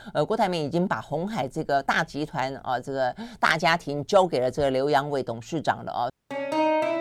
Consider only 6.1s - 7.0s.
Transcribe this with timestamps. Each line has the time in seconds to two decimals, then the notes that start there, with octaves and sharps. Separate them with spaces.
6.31 C#4
6.52 D#4
6.82 E4